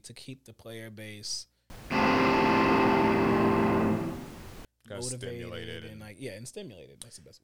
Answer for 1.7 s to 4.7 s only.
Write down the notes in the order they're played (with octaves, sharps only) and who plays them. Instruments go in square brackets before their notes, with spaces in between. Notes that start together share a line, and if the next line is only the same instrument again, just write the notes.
[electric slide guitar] E2 A2 C3 F3 D4